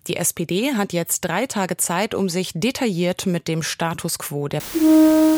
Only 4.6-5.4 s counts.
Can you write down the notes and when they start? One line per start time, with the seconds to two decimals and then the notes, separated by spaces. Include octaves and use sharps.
4.74 E4
4.79 D#4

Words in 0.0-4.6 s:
Die SPD hat jetzt drei Tage Zeit, um sich detailliert mit dem Status quo der